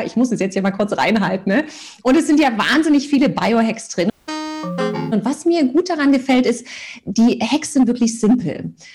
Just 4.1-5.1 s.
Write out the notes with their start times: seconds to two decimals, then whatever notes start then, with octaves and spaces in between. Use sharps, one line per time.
4.28 D#4
4.63 F3
4.78 A3 C4 G#4 D6
4.94 F2 D#3 C4